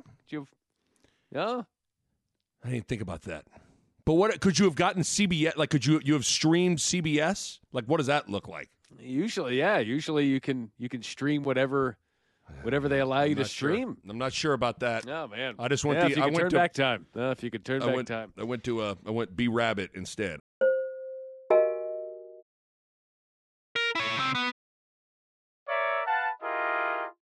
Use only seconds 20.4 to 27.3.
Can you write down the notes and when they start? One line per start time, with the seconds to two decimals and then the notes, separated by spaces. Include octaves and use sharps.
20.61 C5
21.50 F#4 G4 A#4 D#5 F5 G#5
23.76 A#4
23.95 E4 C#5
24.15 C#3 C4
24.35 B3
25.68 A#4 C#5 D5 E5
26.06 B4 F5 F#5 A5
26.42 E4 F4 G4 G#4 A#4 D#5